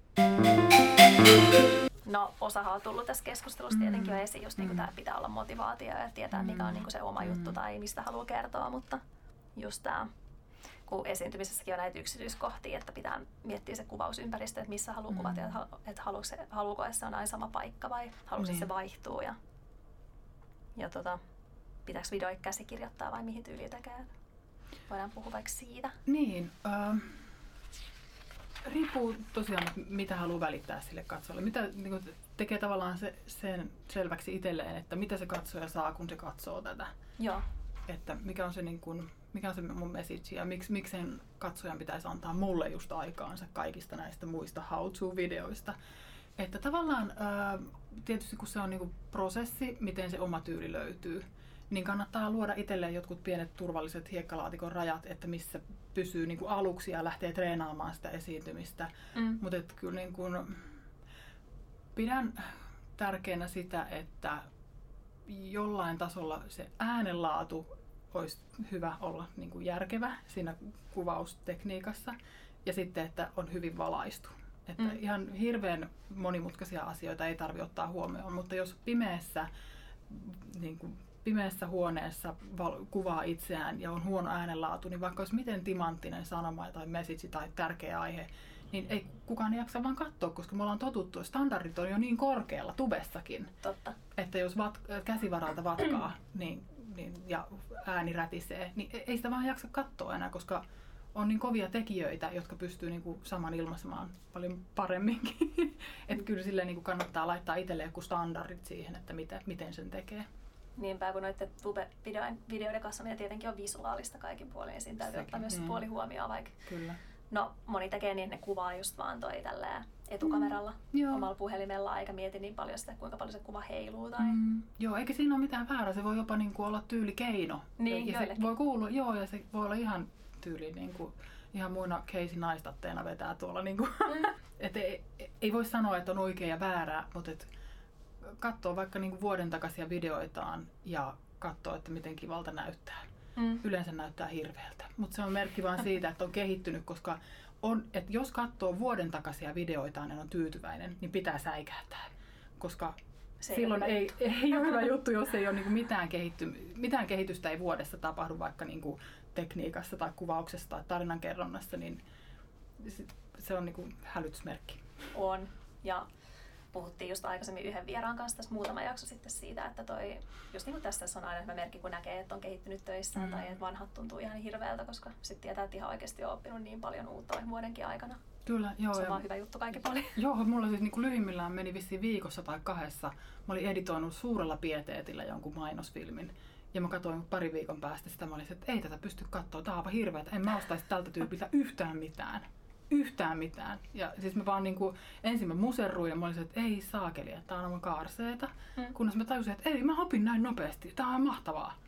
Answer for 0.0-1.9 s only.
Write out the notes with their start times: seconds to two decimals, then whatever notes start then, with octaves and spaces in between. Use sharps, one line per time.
0.17 G3 F5
0.38 A2
0.44 F5
0.58 F4
0.71 G5
0.78 C4
0.98 G3 F5
1.19 A2
1.25 A4
1.38 F4
1.52 C5
1.58 C4